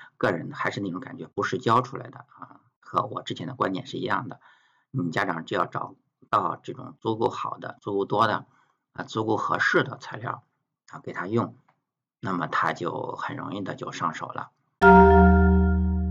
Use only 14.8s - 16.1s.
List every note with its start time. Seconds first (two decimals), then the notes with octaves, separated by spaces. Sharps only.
14.82 D#2 F#3 G4 F5 A#5 F6
15.11 F#3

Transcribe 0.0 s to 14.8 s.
个人还是那种感觉，不是教出来的啊，和我之前的观点是一样的。你家长只要找到这种足够好的、足够多的啊、足够合适的材料啊给他用，那么他就很容易的就上手了。